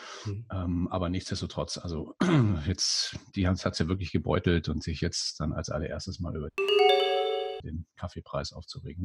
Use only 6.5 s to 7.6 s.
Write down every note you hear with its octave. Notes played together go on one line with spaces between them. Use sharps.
G4
G#4
F#5
C#5
A4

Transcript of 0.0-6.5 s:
Mhm. Ähm, aber nichtsdestotrotz, also jetzt, die hat es ja wirklich gebeutelt und sich jetzt dann als allererstes mal über